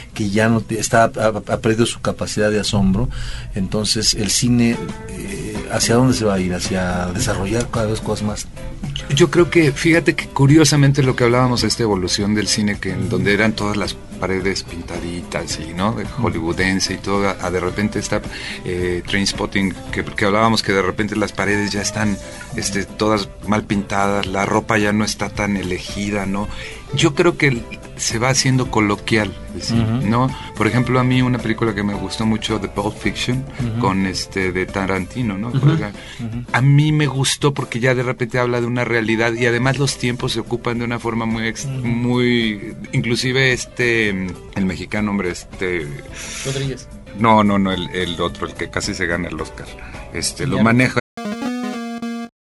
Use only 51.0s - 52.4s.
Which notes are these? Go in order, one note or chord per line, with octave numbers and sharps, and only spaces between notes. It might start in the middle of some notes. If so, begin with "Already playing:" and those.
A#3
G#3
A#3
C#4
B3
G#3
A#3
A#3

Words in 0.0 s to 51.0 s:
que ya no está ha, perdido su capacidad de asombro, entonces el cine eh, hacia dónde se va a ir, hacia desarrollar cada vez cosas más yo creo que, fíjate que curiosamente lo que hablábamos de esta evolución del cine, que en donde eran todas las paredes pintaditas y, ¿no? De hollywoodense y todo, a, de repente está eh, Trainspotting, que, que hablábamos que de repente las paredes ya están este, todas mal pintadas, la ropa ya no está tan elegida, ¿no? Yo creo que se va haciendo coloquial, ¿no? Por ejemplo, a mí una película que me gustó mucho de Pulp Fiction con este de Tarantino, ¿no? A mí me gustó porque ya de repente habla de una realidad y además los tiempos se ocupan de una forma muy muy inclusive este el mexicano hombre este Rodríguez. No, no, no, el, el otro, el que casi se gana el Oscar. Este, lo maneja